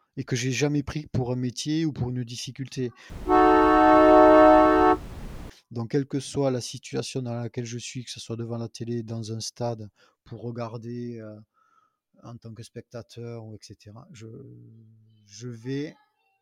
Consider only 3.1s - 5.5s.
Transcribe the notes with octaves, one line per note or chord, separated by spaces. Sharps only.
D#4 F#4 A4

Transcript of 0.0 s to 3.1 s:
et que j'ai jamais pris pour un métier ou pour une difficulté.